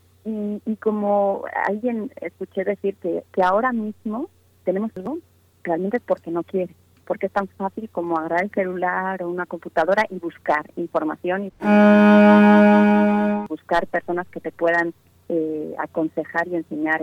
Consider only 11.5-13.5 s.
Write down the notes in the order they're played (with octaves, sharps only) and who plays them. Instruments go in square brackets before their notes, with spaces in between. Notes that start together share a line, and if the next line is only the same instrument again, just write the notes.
[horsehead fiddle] G#3 D#4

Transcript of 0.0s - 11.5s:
Y, y como alguien escuché decir que, ahora mismo tenemos algo, realmente es porque no quiere, porque es tan fácil como agarrar el celular o una computadora y buscar información y